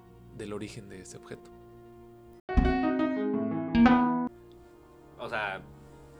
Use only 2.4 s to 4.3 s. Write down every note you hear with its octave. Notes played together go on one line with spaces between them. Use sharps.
F#4
C4
F#4
D#4
D#4
G#3
A2
E3
E3
A#3
E3 B3
E3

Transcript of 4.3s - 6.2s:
O sea.